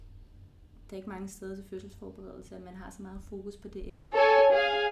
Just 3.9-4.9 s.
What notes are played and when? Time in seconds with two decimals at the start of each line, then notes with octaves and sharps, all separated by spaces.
4.13 A4 C#5 G#5
4.51 G#4 F5 G#5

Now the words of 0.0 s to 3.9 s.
der er ikke mange steder til fødselsforberedelse, at man har så meget fokus på det